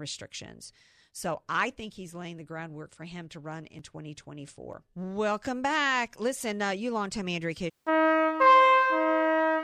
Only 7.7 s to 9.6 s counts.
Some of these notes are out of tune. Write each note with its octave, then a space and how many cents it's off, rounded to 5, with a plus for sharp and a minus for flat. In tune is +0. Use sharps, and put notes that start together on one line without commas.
D#4 +35
C5 +0
D#4 +40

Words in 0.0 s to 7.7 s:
restrictions. So I think he's laying the groundwork for him to run in 2024. Welcome back. Listen, uh, you longtime Andrea